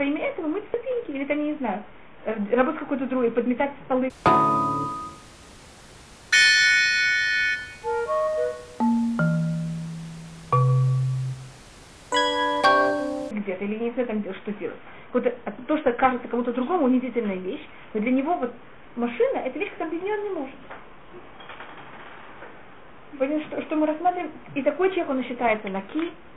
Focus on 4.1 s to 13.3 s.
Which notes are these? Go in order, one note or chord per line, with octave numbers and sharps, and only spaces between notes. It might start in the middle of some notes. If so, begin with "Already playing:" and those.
D1 D3 E3 F#3 A3 C#4 B5 D#6
F#6 A6 A#6 C#7 D#7 G7
A#4 A5
D#5 C#6
B4
A#3
E3
C3
D4 B4 B5 G#6
C3 D4 G5 C#6 G6
C4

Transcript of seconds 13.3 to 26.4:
где-то, или не знаю там что делать. Вот то, что кажется кому-то другому унизительная вещь, но для него вот машина, это вещь, которая без нее он не может. Понятно, что, что мы рассматриваем, и такой человек, он считается наки,